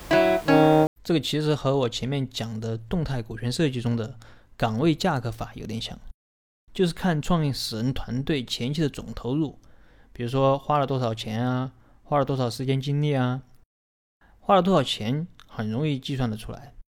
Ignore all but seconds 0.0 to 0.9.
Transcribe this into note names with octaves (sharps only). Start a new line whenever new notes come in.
F#3 E4
D#3 C#4